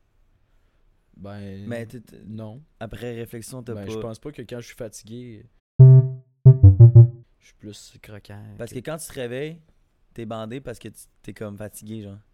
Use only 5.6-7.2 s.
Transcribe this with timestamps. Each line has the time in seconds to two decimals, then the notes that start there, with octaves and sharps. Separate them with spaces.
5.79 C3
6.45 C3
6.63 G2
6.79 A#2
6.95 A#2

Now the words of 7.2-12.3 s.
je suis plus croquant. Parce que quand tu te réveilles, t'es bandé parce que tu- t'es comme fatigué, genre.